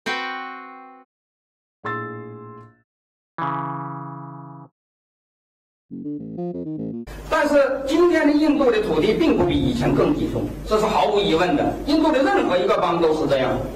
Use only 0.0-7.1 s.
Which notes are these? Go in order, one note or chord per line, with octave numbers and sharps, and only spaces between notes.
C4 F#4 B4 G5
A#1 A2 G#4 C6 E6 A6
C#3 E3
F#1
D3
A1
F3
F2
D#3
A1
A#2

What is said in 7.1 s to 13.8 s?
但是今天的印度的土地并不比以前更集中，这是毫无疑问的。印度的任何一个邦都是这样，